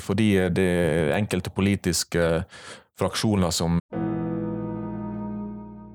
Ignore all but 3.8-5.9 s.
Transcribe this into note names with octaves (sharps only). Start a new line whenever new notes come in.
A#1 E3 G#3 B3 D#4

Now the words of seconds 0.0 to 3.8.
fordi det er enkelte politiske fraksjoner som,